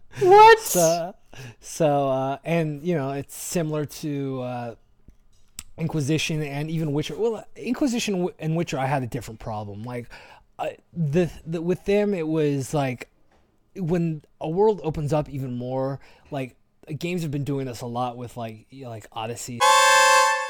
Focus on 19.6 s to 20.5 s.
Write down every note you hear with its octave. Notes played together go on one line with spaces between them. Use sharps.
C5 C#5 A5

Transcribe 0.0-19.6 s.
what? So, so uh, and you know, it's similar to uh, Inquisition and even Witcher. Well, Inquisition and Witcher, I had a different problem. Like the, the with them it was like when a world opens up even more like games have been doing this a lot with like you know, like Odyssey.